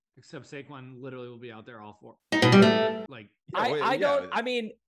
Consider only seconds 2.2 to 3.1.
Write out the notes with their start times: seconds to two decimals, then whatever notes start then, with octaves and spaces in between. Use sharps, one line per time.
2.32 D#4
2.42 B2
2.52 G3
2.62 A3